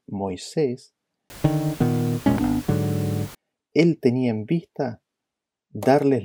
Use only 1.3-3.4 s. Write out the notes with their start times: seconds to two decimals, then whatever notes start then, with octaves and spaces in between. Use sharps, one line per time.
1.44 D3 D#3
1.80 A#2 D#3 B3
2.26 E1 A#2 G#3 C#4
2.39 G#1 A2 B3 D4
2.68 G#2 D3 F#3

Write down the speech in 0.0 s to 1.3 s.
Moisés,